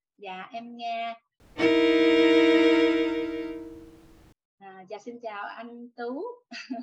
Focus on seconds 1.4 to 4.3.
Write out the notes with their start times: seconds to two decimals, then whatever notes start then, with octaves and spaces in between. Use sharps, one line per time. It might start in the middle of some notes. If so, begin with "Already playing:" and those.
1.57 D#4 E4 A#4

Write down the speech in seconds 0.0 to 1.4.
dạ em Nga,